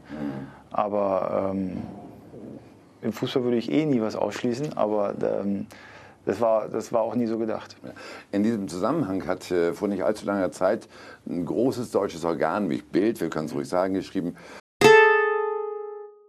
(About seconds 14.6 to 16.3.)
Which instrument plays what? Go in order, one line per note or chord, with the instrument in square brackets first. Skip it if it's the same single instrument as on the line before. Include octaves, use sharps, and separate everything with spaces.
[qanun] G#4 A4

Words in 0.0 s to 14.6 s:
Mhm. Aber ähm, im Fußball würde ich eh nie was ausschließen, aber ähm, das war, das war auch nie so gedacht. In diesem Zusammenhang hat äh, vor nicht allzu langer Zeit ein großes deutsches Organ, wie Bild, wir können es ruhig sagen, geschrieben,